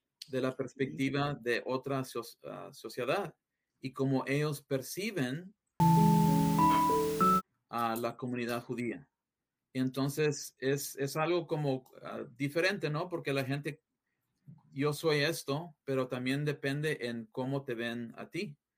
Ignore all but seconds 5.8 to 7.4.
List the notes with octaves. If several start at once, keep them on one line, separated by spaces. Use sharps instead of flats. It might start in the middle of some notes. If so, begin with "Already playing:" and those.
Already playing: C#3 E3 A5
G#3
C#4
D#4 B5
A4
F#3 E6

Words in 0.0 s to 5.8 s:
de la perspectiva de otra so uh, sociedad y cómo ellos perciben